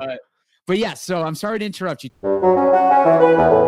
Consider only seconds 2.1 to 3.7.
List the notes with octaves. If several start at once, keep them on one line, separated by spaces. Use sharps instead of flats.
G2
F#3
C#4
F#4
C#4
E3
B4
E2
A2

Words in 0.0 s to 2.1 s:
But, but yeah, so I'm sorry to interrupt you.